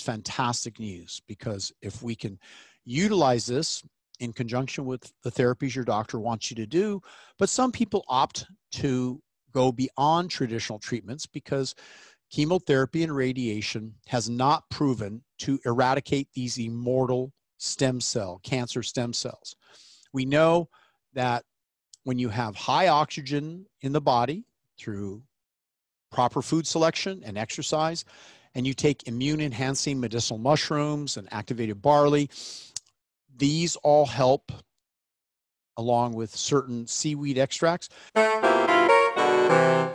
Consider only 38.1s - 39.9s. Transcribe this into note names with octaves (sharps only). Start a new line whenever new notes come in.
A3
B2 A#3 C4 E4 F4 G4
G2 B2 E4 F4
A#4 C#5
B2 D3 G#3 F#4
C3 E3